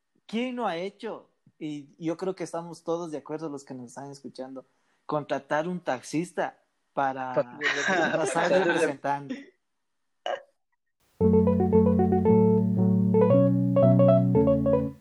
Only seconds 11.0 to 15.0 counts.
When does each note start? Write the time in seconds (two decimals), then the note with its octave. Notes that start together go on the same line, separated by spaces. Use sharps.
11.21 F#2 F#3 A3 A4
11.33 A4
11.47 B4
11.60 F#4
11.73 F#2 F#3 A3 A4
11.86 B4
11.99 F#4
12.12 F#4
12.25 A2 F#3 A3 A4
12.77 A2 F#3 A3
13.14 A4
13.21 B4
13.30 B2 F#3 C#4 C#5
13.76 C#5
13.82 B2 F#3 C#4 E5
13.99 C#5
14.08 E5
14.34 E2 C#3 A3 C#4 A4
14.47 C#5
14.66 C#5
14.73 B4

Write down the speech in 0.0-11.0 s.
¿quién no ha hecho? Y yo creo que estamos todos de acuerdo los que nos están escuchando, contratar un taxista para pasar representando.